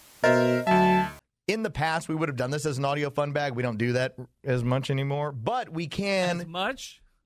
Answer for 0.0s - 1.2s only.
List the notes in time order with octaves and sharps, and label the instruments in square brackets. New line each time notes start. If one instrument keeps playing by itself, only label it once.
[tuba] B2 [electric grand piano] A#4 C5 E5 [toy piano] D#5
[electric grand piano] D2 E5 [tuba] F#3 [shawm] A5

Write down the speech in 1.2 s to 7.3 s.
in the past we would have done this as an audio fun bag. We don't do that as much anymore, but we can Much?